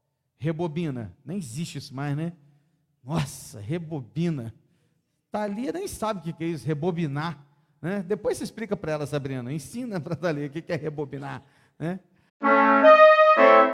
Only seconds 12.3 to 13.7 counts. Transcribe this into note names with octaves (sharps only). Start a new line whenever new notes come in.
A3 C#4
D#5
A3 C4 E4 A4 C#5 E5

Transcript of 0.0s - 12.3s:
Rebobina. Nem existe isso mais, né? Nossa, rebobina. Thalia nem sabe o que é isso, rebobinar. Né? Depois você explica para ela, Sabrina. Ensina para Thalia o que é rebobinar. Né?